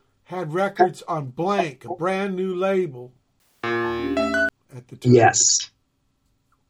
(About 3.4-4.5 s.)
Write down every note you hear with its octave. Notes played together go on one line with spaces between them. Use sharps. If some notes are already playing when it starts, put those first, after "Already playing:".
A#2
D#2 A5 A6
C#4 D4 G4
A3 E5
F#6